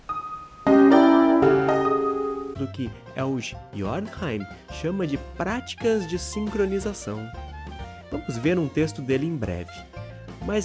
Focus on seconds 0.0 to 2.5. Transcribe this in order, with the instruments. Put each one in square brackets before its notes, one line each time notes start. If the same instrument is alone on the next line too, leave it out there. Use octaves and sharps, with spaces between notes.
[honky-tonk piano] D#6
[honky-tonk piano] G#3 D#5 [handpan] C#4 [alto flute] G4
[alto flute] E4 [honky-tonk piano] A#4 D5 G5
[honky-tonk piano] C#3 [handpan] G4 A4 F#5
[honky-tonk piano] D#5
[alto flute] G#4 [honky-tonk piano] D#6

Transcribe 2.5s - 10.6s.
do que Elge Jornheim chama de práticas de sincronização. Vamos ver um texto dele em breve. Mais